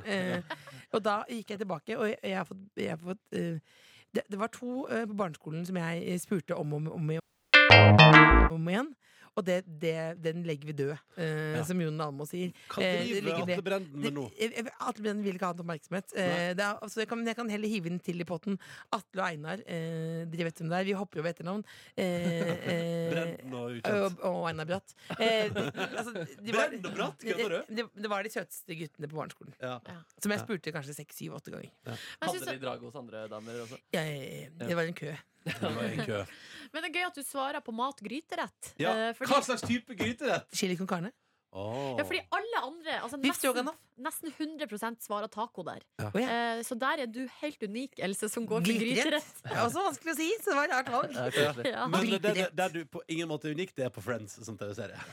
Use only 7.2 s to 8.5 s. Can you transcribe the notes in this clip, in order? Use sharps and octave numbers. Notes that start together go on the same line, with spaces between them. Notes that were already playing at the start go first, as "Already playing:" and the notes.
D4 C5
E2 G#2 A#4 C5
A2 D#3 D#5 A5
D3 A#3 E4
A1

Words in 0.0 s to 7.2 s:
Eh, og da gikk jeg tilbake, og jeg, jeg har fått, jeg har fått eh, det, det var to eh, på barneskolen som jeg eh, spurte om og om, om,